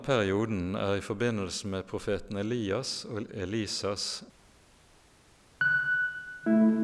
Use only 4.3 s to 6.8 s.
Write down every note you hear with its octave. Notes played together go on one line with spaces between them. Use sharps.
F#6
A3 E4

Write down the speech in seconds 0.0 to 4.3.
perioden er i forbindelse med profeten Elias og Elisas